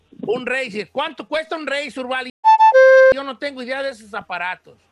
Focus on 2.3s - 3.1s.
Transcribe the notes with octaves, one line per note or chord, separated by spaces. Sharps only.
A5
A5
C5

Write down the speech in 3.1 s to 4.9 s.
Yo no tengo idea de esos aparatos.